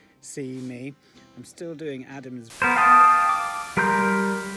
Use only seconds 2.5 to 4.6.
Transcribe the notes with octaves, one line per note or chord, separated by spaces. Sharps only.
B3 A#4 C5
F5 G5 A5 D#6
D6
G3 A#4 A#5 C6 G6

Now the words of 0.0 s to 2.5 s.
see me. I'm still doing Adam's